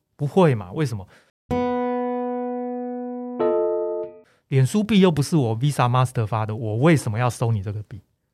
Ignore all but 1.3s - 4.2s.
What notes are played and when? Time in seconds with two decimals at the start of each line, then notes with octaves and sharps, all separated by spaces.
1.51 B3
3.40 F4 A4 D#5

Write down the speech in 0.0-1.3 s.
不会嘛？为什么？